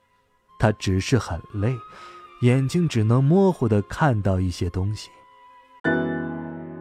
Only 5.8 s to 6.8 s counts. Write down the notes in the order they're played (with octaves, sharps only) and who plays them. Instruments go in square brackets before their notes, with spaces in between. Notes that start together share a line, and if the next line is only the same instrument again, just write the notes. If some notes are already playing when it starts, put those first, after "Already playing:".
[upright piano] F#2 E3 G#3 B3 E4 F#6 A6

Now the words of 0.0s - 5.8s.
他只是很累，眼睛只能模糊的看到一些东西。